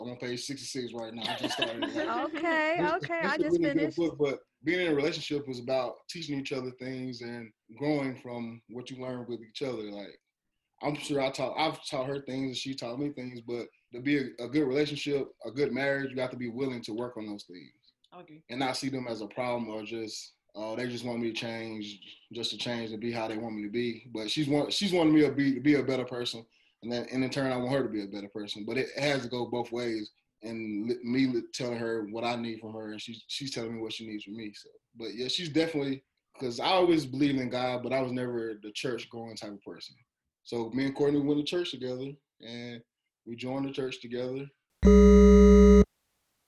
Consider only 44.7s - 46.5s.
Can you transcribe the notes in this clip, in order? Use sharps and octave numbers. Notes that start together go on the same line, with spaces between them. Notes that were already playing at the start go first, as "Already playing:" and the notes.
B1 G3 G#4